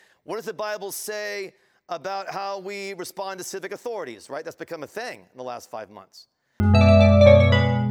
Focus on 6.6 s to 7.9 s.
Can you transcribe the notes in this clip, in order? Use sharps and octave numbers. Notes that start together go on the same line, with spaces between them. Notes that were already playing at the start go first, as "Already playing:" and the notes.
Already playing: F#2 G#3
B2 E5
D5
E5
B2 D5
D5
B2 C#5
C#5
G#3 B4